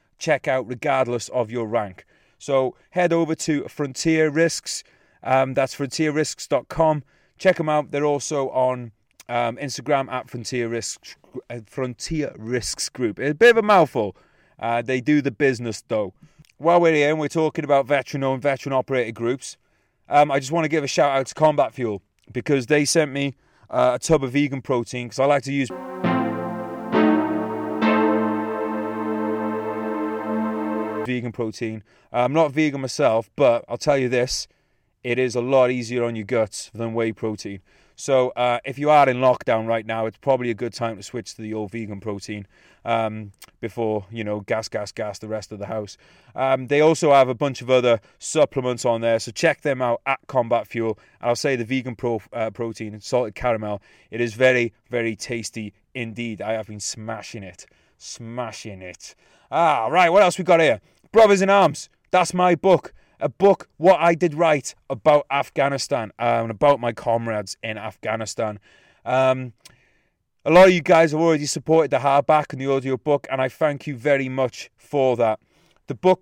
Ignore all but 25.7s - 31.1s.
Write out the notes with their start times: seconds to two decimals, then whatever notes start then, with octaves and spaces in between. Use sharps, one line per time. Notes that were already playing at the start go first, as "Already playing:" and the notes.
Already playing: F#3 C4
26.04 A2 F3 C4
26.92 A2 F#3 A3 D#4
27.82 A2 A3 D#4 A4 C5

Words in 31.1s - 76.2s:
vegan protein. Uh, I'm not vegan myself, but I'll tell you this it is a lot easier on your guts than whey protein. So uh, if you are in lockdown right now, it's probably a good time to switch to the old vegan protein um, before you know gas, gas, gas the rest of the house. Um, they also have a bunch of other supplements on there, so check them out at Combat Fuel. And I'll say the vegan pro, uh, protein, salted caramel, it is very, very tasty indeed. I have been smashing it, smashing it. Ah, right. What else we got here? Brothers in Arms. That's my book a book, What I Did Right About Afghanistan um, and about my comrades in Afghanistan. Um, a lot of you guys have already supported the hardback and the audio book, and I thank you very much for that. The book